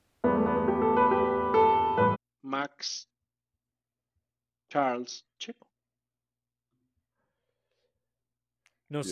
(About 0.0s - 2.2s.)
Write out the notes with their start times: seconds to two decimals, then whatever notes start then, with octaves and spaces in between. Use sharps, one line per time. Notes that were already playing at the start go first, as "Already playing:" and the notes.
0.24 E2 E3 G3 B3
0.35 A3
0.46 B3
0.56 B3
0.68 G4
0.82 A4
0.97 B4
1.11 G4
1.54 A4
1.97 A2 E3 G3 B4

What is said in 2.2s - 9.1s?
Max, Charles, Checo. No Bien.